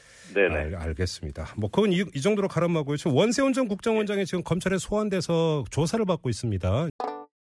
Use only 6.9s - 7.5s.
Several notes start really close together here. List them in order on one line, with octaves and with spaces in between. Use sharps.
B3 D3 D4